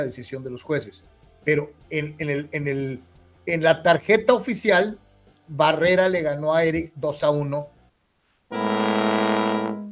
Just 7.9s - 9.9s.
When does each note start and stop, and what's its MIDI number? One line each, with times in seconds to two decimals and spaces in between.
8.52 9.72 45
8.52 9.88 56
8.52 9.88 59
8.52 9.88 64
8.52 9.88 70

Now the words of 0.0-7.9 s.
decisión de los jueces. Pero en, el, en, el, en la tarjeta oficial, Barrera le ganó a Eric 2 a 1